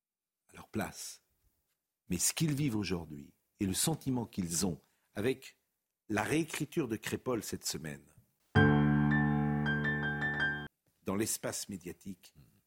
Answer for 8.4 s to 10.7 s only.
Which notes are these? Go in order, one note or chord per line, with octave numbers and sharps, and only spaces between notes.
D2 D3 A3 G6
A6
G6
A6
G6
A6
A6
G6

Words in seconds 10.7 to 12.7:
dans l'espace médiatique,